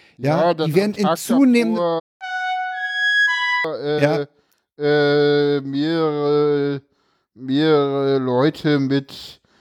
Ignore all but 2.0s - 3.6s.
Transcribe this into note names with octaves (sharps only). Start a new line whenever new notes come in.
F#5
G#6
B5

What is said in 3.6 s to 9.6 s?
äh, ja, äh, mehrere, mehrere Leute mit